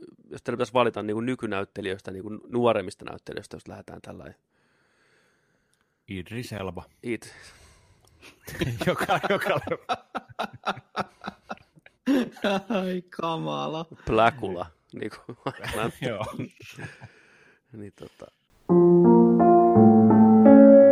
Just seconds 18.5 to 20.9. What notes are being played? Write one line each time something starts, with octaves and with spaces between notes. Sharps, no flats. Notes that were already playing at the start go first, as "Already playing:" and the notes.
F3
A#3
F4
A2
A3
C#4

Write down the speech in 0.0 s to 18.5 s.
jos teillä pitäisi valita niin kuin nykynäyttelijöistä, niin kuin nuoremmista näyttelijöistä, jos lähdetään tällä Idris Elba. it. joka, joka, Ai kamala. Pläkula, niin kuin aikanaan. joo. niin, tota,